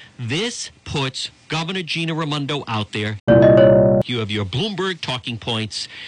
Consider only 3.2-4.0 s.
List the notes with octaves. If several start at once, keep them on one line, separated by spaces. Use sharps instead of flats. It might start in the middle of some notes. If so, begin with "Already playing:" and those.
C2 A#2 G3 D5
D#5
C#5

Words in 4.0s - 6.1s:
You have your Bloomberg talking points.